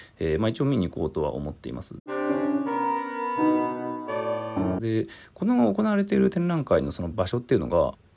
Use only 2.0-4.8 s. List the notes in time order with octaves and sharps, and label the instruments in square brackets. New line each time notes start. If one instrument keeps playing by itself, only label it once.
[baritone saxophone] C3 [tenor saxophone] D4
[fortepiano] C#4
[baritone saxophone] B3 [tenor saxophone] A#4
[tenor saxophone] B2 [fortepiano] D#4
[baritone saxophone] A2 [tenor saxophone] D5
[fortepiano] F#2